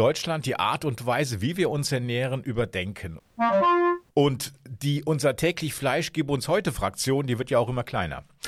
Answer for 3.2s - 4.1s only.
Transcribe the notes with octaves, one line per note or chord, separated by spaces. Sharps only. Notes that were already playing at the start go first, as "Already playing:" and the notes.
A#3
G3
F4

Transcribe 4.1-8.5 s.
Und die unser täglich Fleisch gib uns heute Fraktion, die wird ja auch immer kleiner.